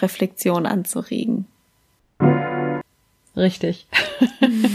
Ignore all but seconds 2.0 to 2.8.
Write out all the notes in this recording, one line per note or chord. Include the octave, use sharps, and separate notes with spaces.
D3 F#3 B3 F4